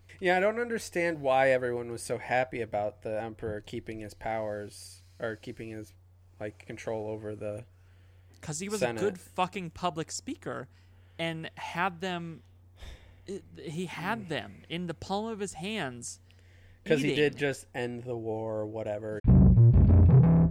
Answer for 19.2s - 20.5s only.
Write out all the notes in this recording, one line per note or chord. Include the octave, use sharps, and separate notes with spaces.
A#1 E2 C3 F#3
A#2
A#1 F2 G#2 C#3
A1 F2 A3 D4
C3 D#3 E3
D1 E3